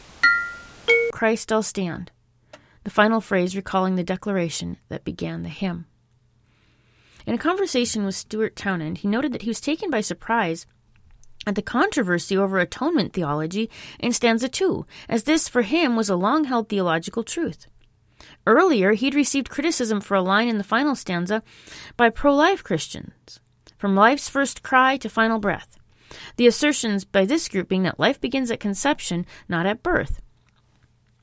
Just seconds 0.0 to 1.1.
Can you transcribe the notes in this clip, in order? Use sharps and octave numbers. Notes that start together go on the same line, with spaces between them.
F6 A#6 B6
A#4 C#7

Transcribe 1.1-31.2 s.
Christ I'll stand. The final phrase recalling the declaration that began the hymn. In a conversation with Stuart Townend, he noted that he was taken by surprise at the controversy over atonement theology in stanza 2, as this for him was a long held theological truth. Earlier, he'd received criticism for a line in the final stanza by pro life Christians from life's first cry to final breath. The assertions by this group being that life begins at conception, not at birth.